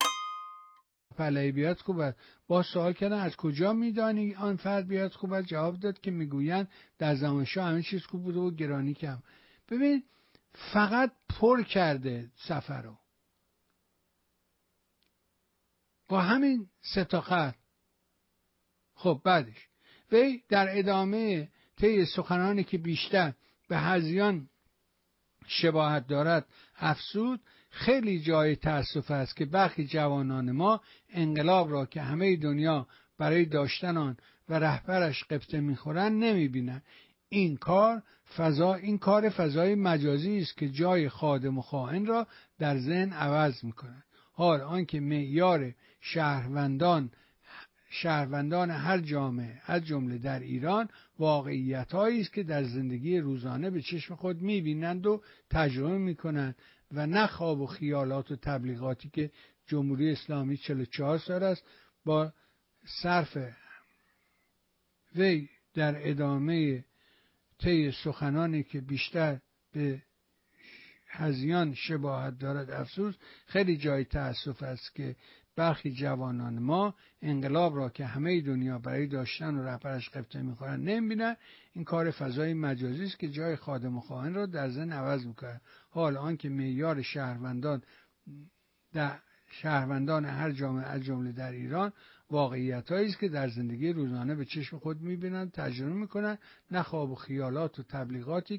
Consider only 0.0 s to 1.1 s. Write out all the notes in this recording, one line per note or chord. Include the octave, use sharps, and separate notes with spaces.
C6 D#6